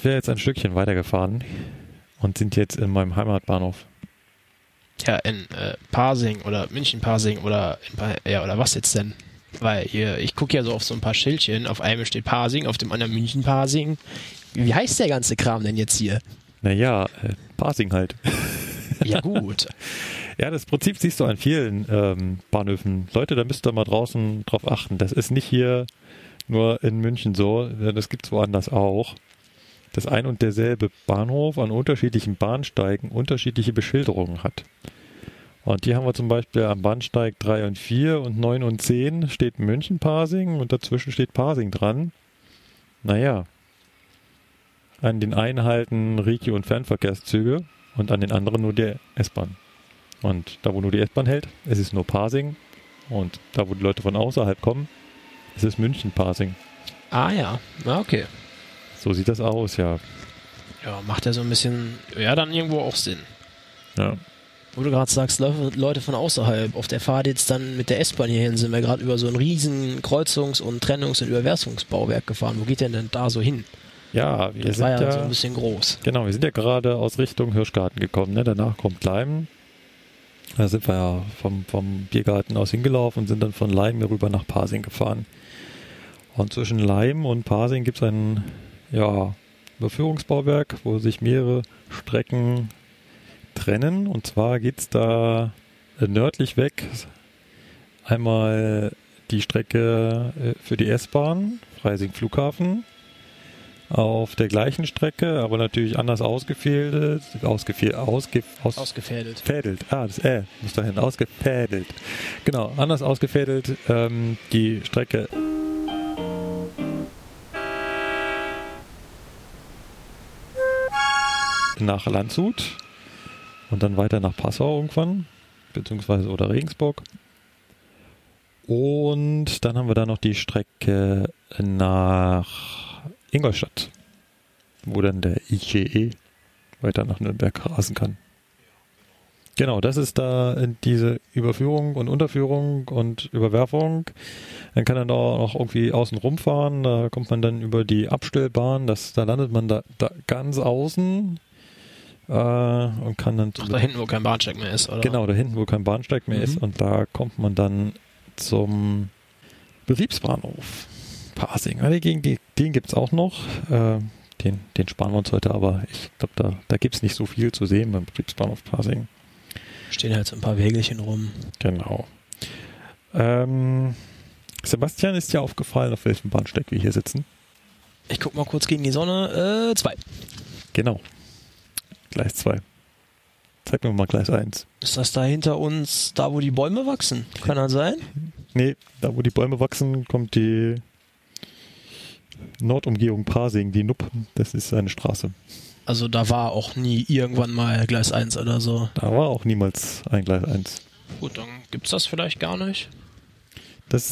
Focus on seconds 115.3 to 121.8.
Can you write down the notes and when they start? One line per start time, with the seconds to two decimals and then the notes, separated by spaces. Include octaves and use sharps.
115.33 D#4 G4
115.88 D#4 F5 G5
116.17 F2 D4 A#4 D#5 A#5
116.78 D#3 G3 C4 D4
117.54 C#4 D#4 E4 G4
120.56 C5
120.91 G#5 C#6 F6 G#6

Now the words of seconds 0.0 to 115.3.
wir jetzt ein Stückchen weitergefahren und sind jetzt in meinem Heimatbahnhof. Ja, in äh, Parsing oder München-Parsing oder, ja, oder was jetzt denn? Weil hier, ich gucke ja so auf so ein paar Schildchen. Auf einem steht Parsing, auf dem anderen München-Parsing. Wie heißt der ganze Kram denn jetzt hier? Naja, äh, Parsing halt. Ja, gut. Ja, das Prinzip siehst du an vielen ähm, Bahnhöfen. Leute, da müsst ihr mal draußen drauf achten. Das ist nicht hier nur in München so, das gibt's woanders auch. dass ein und derselbe Bahnhof an unterschiedlichen Bahnsteigen unterschiedliche Beschilderungen hat. Und die haben wir zum Beispiel am Bahnsteig 3 und 4 und 9 und 10 steht München-Pasing und dazwischen steht Pasing dran. Naja, an den einen halten Regio- und Fernverkehrszüge und an den anderen nur die S-Bahn. Und da, wo nur die S-Bahn hält, es ist nur Pasing. Und da, wo die Leute von außerhalb kommen, es ist München-Pasing. Ah ja, ah, okay. So sieht das aus, ja. Ja, macht ja so ein bisschen, ja, dann irgendwo auch Sinn. ja. Wo du gerade sagst, Leute von außerhalb, auf der Fahrt jetzt dann mit der S-Bahn hierhin sind wir gerade über so ein riesen Kreuzungs- und Trennungs- und Überwärtsungsbauwerk gefahren. Wo geht denn denn da so hin? Ja, wir Das sind war ja, ja, so ein bisschen groß. genau, wir sind ja gerade aus Richtung Hirschgarten gekommen. Ne? Danach kommt Leim. Da sind wir ja vom, vom Biergarten aus hingelaufen und sind dann von Leim rüber nach Pasing gefahren. Und zwischen Leim und Pasing gibt es ein ja, Überführungsbauwerk, wo sich mehrere Strecken trennen. Und zwar geht es da nördlich weg. Einmal die Strecke äh, für die S-Bahn, Freising Flughafen. Auf der gleichen Strecke, aber natürlich anders ausgefädelt, ausgefädelt, ausge, aus, Ausgefädelt. Fädelt. Ah, das Ä muss dahin. Ausgefädelt. Genau, anders ausgefädelt ähm, die Strecke